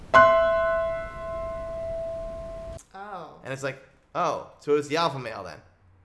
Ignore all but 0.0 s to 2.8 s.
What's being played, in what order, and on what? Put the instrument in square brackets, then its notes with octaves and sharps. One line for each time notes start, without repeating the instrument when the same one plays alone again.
[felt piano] E5 C6 F#6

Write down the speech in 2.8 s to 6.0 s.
Oh. And it's like, oh, so it was the alpha male then?